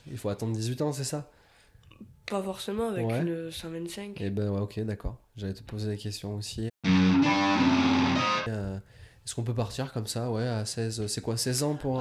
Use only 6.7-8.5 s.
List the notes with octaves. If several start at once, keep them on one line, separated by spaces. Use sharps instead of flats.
F#2
D4 B4
F#2 C3
C5 D#5